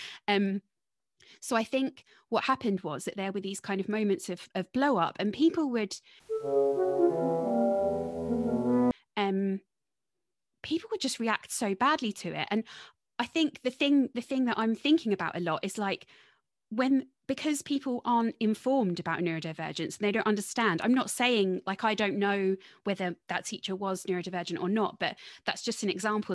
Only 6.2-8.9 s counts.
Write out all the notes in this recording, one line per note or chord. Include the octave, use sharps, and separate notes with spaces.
A4
C#3
G#4
C#3 F#4
F4
E3
C4
G3 A#3
E2
E2
A#3
B2 A#3
B3